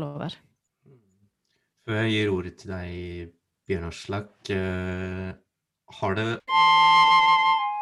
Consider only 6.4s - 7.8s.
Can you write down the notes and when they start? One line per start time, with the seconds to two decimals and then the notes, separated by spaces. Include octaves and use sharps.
6.51 A5 C6
7.58 G#5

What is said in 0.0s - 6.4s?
over. Før jeg gir ordet til deg, Bjørn Aslak. Eh, har,